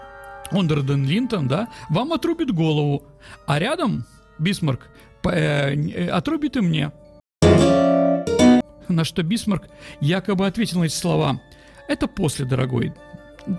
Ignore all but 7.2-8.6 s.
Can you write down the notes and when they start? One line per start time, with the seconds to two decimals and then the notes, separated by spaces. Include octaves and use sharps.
7.42 F#2 B2 E3 F3 G#3
7.58 F3 C#4 D5 E5
8.27 A#4
8.39 B3 D#4 F#4 B4